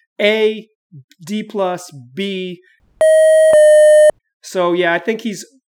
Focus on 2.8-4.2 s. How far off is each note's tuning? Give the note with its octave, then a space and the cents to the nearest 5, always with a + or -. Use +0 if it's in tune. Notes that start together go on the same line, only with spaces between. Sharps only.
D#5 +25
D#5 -40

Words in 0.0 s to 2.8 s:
A, D plus, B.